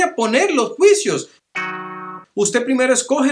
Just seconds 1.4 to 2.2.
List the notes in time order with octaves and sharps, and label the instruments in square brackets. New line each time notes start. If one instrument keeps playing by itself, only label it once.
[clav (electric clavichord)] D#3 F#3 D#4 F#4 D#5 F#5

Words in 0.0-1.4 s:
a poner los juicios.